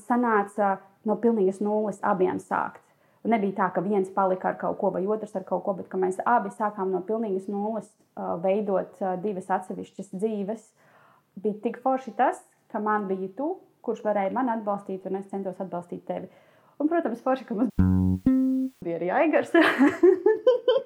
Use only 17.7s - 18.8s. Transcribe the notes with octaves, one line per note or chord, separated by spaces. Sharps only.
F#2
C4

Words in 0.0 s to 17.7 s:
sanāca no pilnīgas nulles abiem sākt. Un nebija tā, ka viens palika ar kaut ko, vai otrs ar kaut ko, bet mēs abi sākām no pilnīgas nulles veidot divas atsevišķas dzīves. Bija tik forši tas, ka man bija tu, kurš varēja mani atbalstīt, un es centos atbalstīt tevi. Un, protams, forši, ka mums